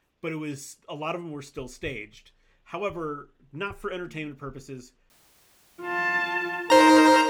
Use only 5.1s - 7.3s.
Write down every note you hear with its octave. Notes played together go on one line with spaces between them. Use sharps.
F4 A5
D#4 A#4 C5 A#5